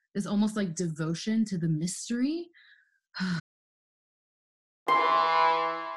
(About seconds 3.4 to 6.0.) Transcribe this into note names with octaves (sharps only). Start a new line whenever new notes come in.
E3 C6